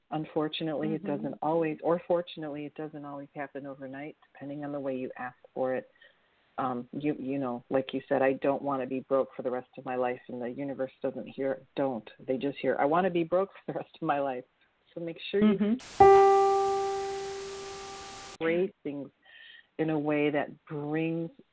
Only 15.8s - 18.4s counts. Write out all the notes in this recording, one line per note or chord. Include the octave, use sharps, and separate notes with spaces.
G4